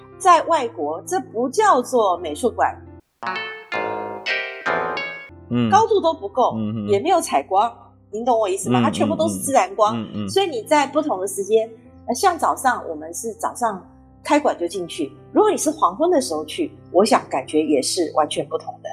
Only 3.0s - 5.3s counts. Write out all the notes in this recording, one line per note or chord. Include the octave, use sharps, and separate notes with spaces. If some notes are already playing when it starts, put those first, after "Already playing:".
A#2 F#3
A4
A1 G#2 F4
G4 A#4 C5 D#5 E5 F#5
A1 E2 E3 F3 C4
C#5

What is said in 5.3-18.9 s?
嗯，高度都不够，嗯，也没有采光，您懂我意思吗？它全部都是自然光，嗯嗯，所以你在不同的时间。像早上，我们是早上开馆就进去。如果你是黄昏的时候去，我想感觉也是完全不同的。